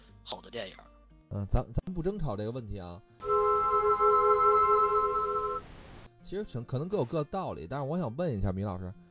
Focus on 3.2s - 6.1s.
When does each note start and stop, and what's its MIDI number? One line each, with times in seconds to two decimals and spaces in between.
3.22 5.54 68
3.22 5.54 71
3.22 5.54 84
3.22 5.54 88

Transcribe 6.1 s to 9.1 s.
其实可能各有各的道理，但是我想问一下米老师，